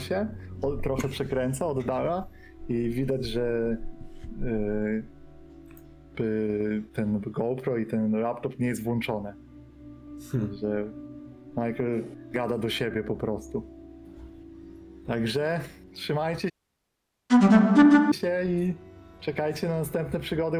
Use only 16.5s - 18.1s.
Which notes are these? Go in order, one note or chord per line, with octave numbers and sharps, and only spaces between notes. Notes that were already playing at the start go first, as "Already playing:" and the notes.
B3
G3
A3
D4
D4